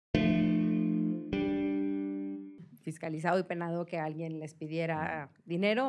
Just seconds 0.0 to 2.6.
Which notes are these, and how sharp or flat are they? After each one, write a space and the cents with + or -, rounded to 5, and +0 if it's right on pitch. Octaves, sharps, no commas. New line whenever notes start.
F3 -15 A3 +0 D4 +45
G3 +0 D4 +0